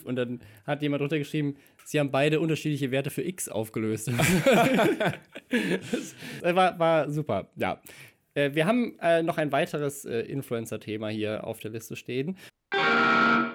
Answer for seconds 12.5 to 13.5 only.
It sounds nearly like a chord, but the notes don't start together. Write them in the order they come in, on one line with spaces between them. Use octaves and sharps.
G4 C#5 A#4 A#3 E4